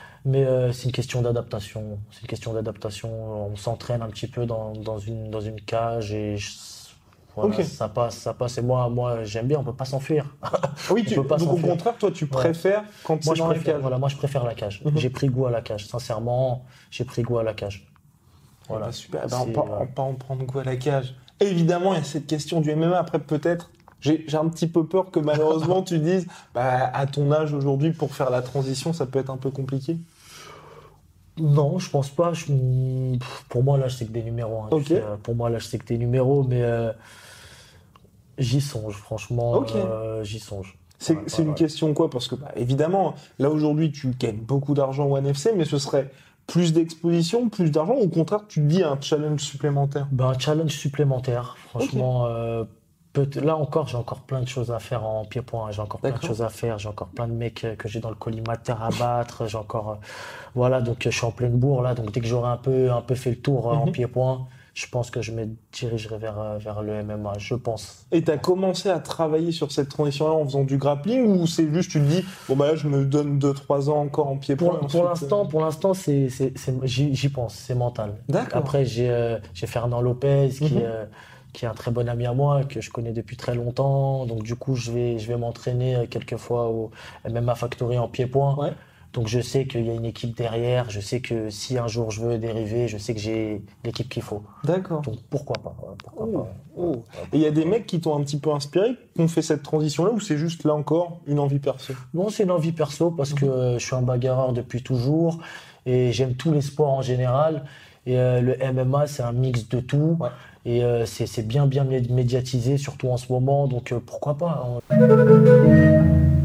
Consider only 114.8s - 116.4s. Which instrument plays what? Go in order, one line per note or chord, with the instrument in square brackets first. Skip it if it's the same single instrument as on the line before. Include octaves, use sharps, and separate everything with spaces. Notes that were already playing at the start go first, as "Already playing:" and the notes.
[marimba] C#3 E3 A3 [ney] D#5
[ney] B4
A4
B4
[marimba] C#3 E3 A3 [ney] A4
[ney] B4
[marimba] F#2 D#3 A3 D#4 [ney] D#5
[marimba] E2 C#3 E3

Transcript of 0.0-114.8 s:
mais euh, c'est une question d'adaptation. C'est une question d'adaptation. On s'entraîne un petit peu dans, dans une dans une cage et je- voilà, ça passe, ça passe. Et moi, moi, j'aime bien. On peut pas s'enfuir. Oui, On tu, peut pas donc au contraire, toi, tu préfères quand moi, je dans la cage. Voilà, moi, je préfère la cage. Mhm. J'ai pris goût à la cage. Sincèrement, j'ai pris goût à la cage. Voilà. Bah, super. Bah, on C'est, va euh, on va en prendre goût à la cage. Évidemment, il y a cette question du MMA. Après, peut-être, j'ai j'ai un petit peu peur que malheureusement tu dises, bah, à ton âge aujourd'hui, pour faire la transition, ça peut être un peu compliqué. Non, je pense pas. Je- Pour moi, là, c'est que des numéros. hein. Sais, euh, Pour moi, là, c'est que des numéros, mais euh, j'y songe, franchement. Euh, j'y songe. C'est Ouais, c'est ouais, une ouais. question quoi Parce que, bah, évidemment, là aujourd'hui, tu gagnes beaucoup d'argent au NFC, mais ce serait plus d'exposition, plus d'argent, ou au contraire, tu te dis un challenge supplémentaire? Ben, un challenge supplémentaire, franchement. euh, là encore, j'ai encore plein de choses à faire en pied-point. J'ai encore plein de choses à faire. J'ai encore plein de mecs euh, que j'ai dans le collimateur à battre. J'ai encore, euh, voilà, donc euh, je suis en pleine bourre là. Donc dès que j'aurai un peu, un peu fait le tour euh, en Mhm. pied-point, je pense que je me dirigerai vers, vers le MMA. Je pense. Et t'as commencé à travailler sur cette transition-là en faisant du grappling ou c'est juste tu te dis bon bah là je me donne 2-3 ans encore en pied Pour, pour l'instant, pour l'instant, c'est, c'est, j'y, pense, c'est mental. D'accord. Après, j'ai, j'ai Fernand Lopez qui, euh, qui est un très bon ami à moi, que je connais depuis très longtemps. Donc, du coup, je vais, je vais m'entraîner euh, quelques fois au MMA Factory en pied-point. Ouais. Donc, je sais qu'il y a une équipe derrière. Je sais que si un jour je veux dériver, je sais que j'ai l'équipe qu'il faut. D'accord. Donc, pourquoi pas pourquoi Oh, pas. oh. Et il y a des mecs qui t'ont un petit peu inspiré, qui ont fait cette transition-là, ou c'est juste là encore une envie perso? Non, c'est une envie perso parce que euh, je suis un bagarreur depuis toujours et j'aime tous les sports en général. Et euh, le MMA, c'est un mix de tout. Ouais. Et euh, c'est bien, bien mé- médiatisé, surtout en ce moment. Donc euh, pourquoi pas hein.